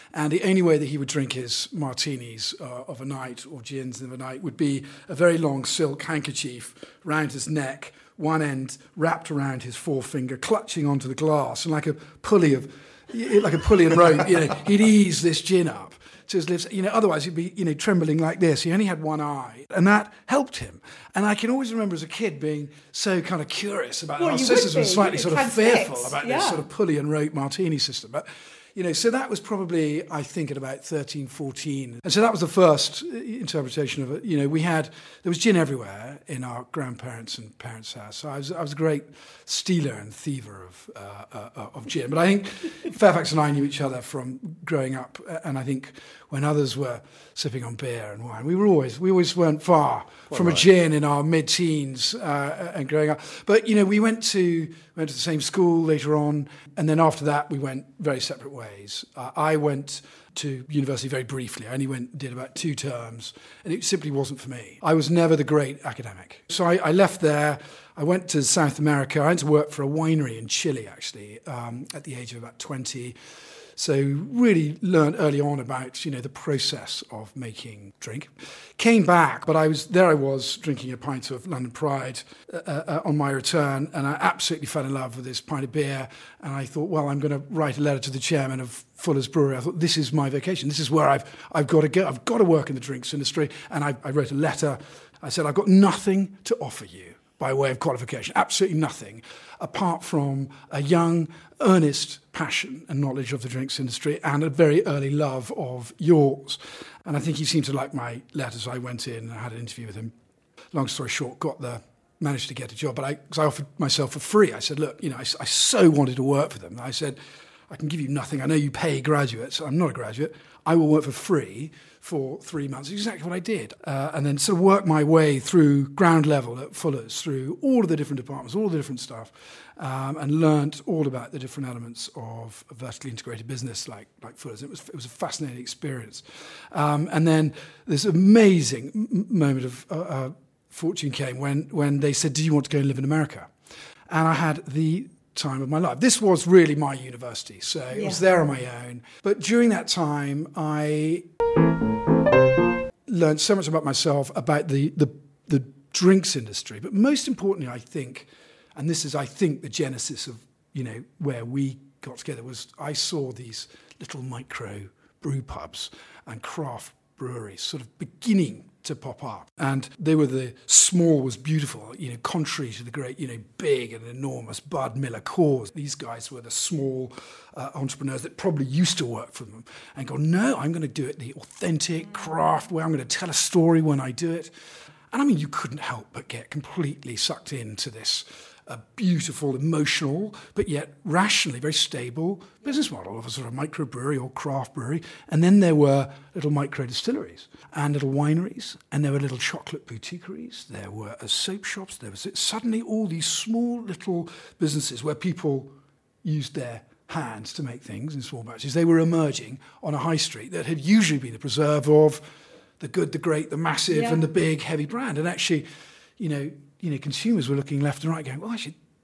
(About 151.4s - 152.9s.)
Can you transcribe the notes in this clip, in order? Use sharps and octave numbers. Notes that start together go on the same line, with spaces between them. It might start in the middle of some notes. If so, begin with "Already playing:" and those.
Already playing: A#4
E3 A3 C4
A2
E3 A3 C4
D5
C3 C5
F3 A#3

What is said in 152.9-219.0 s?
learned so much about myself, about the, the, the drinks industry. But most importantly, I think, and this is, I think, the genesis of, you know, where we got together was I saw these little micro brew pubs and craft breweries sort of beginning to pop up. And they were the small was beautiful, you know, contrary to the great, you know, big and enormous Bud Miller Coors. These guys were the small uh, entrepreneurs that probably used to work for them and go, no, I'm going to do it the authentic craft way. I'm going to tell a story when I do it. And I mean, you couldn't help but get completely sucked into this a beautiful, emotional, but yet rationally very stable business model of a sort of microbrewery or craft brewery. And then there were little micro distilleries and little wineries, and there were little chocolate boutiqueries, there were uh, soap shops, there was suddenly all these small little businesses where people used their hands to make things in small batches. They were emerging on a high street that had usually been the preserve of the good, the great, the massive, yeah. and the big, heavy brand. And actually, you know, you know, consumers were looking left and right, going, "Well, actually,